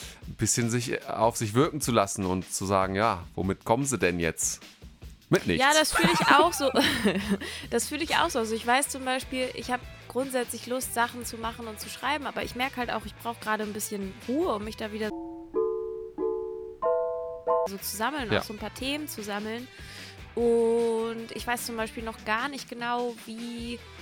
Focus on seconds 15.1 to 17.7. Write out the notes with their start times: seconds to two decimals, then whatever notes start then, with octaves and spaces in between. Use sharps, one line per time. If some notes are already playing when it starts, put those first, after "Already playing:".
Already playing: E4 C#5 F5 A5
15.54 D#4 F#4 A4
16.18 D#4 F#4 A4
16.82 B4 E5 A5 C6
17.47 B4 E5 A5 C6